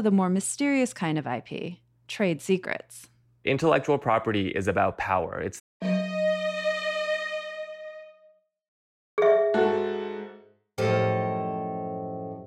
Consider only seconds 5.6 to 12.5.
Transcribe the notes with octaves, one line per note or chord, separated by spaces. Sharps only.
F#3 D#5
G#4 E5
G#2 F#4 A4
F#2 A2 F3 G4 A4 D#5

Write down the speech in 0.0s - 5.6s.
the more mysterious kind of IP, trade secrets. Intellectual property is about power. It's